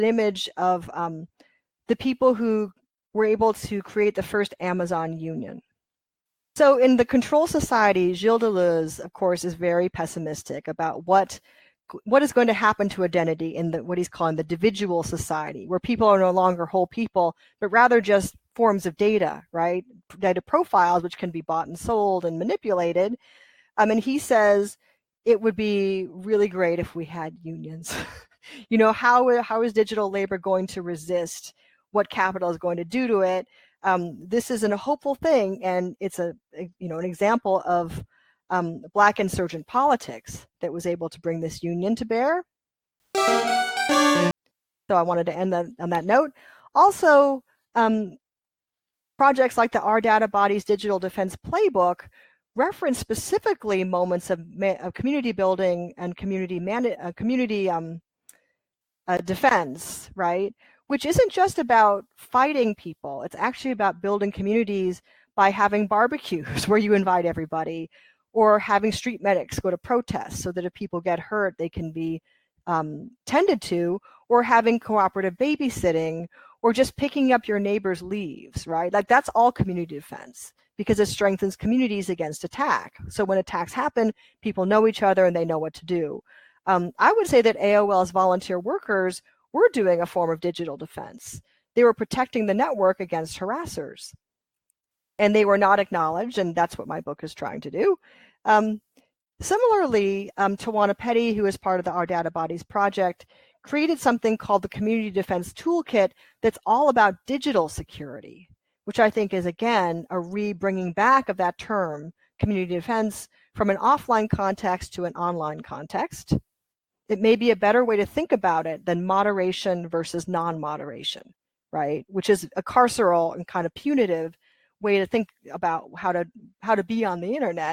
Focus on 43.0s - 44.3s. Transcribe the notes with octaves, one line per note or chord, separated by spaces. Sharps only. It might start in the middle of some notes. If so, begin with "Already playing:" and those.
G4 E5
A#3
F#5
G5
D4 C#5 D5
F3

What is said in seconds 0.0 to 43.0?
image of um, the people who were able to create the first Amazon union. So in the control society, Gilles Deleuze, of course, is very pessimistic about what what is going to happen to identity in the what he's calling the individual society, where people are no longer whole people, but rather just forms of data, right? Data profiles which can be bought and sold and manipulated. Um, and he says it would be really great if we had unions. you know, how how is digital labor going to resist what capital is going to do to it? Um, this isn't a hopeful thing, and it's a, a you know an example of um, Black insurgent politics that was able to bring this union to bear.